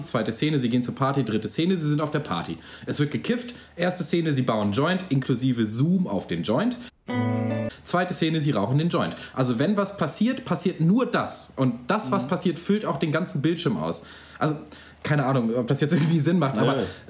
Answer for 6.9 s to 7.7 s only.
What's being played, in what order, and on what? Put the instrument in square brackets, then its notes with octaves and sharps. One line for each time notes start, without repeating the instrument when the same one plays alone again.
[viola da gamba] A2 [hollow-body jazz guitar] B3
[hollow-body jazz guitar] D4